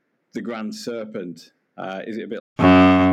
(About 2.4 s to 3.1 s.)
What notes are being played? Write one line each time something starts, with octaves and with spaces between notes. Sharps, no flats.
F#2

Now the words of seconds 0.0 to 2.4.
the Grand Serpent. Uh, is it a bit